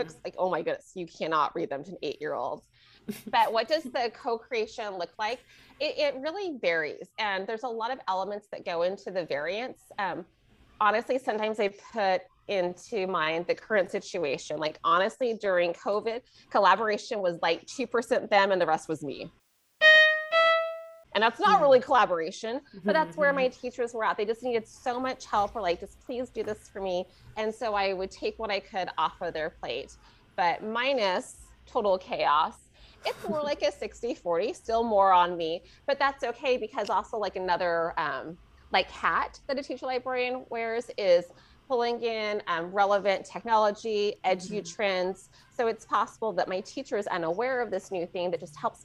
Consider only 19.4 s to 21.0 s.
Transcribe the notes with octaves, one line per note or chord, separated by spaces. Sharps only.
D#5
E5